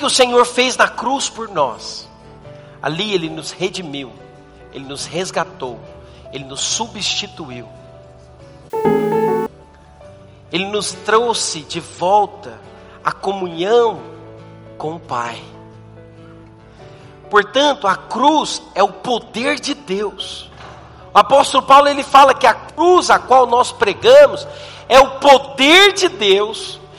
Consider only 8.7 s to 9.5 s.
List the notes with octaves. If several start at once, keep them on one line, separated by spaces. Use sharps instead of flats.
A4
E3 A3 C4 G#4
A4
F#4